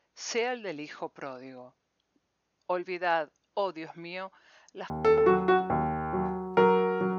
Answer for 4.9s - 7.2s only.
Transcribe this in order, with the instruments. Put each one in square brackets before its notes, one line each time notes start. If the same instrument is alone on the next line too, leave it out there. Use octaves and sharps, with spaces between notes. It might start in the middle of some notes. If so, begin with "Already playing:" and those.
Already playing: [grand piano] D#2
A4
A4
F#3 F#4
F#4
D#2
F#3
F#3 A#4
F#3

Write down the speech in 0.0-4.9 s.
sea el del Hijo pródigo. Olvidad, oh Dios mío, las